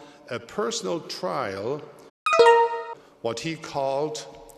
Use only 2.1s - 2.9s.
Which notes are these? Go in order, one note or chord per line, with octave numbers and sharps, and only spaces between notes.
D#6
E5
A#4
A#5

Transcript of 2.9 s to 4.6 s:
what he called